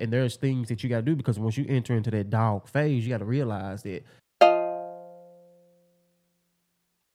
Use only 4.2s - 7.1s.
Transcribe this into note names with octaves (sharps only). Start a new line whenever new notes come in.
F3 D#5 F5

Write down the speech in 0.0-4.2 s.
And there's things that you got to do because once you enter into that dog phase, you got to realize that